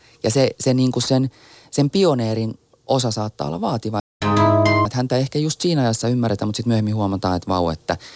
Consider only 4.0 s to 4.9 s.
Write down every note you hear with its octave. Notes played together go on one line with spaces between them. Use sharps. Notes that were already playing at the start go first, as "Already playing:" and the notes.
G#2
E4
C6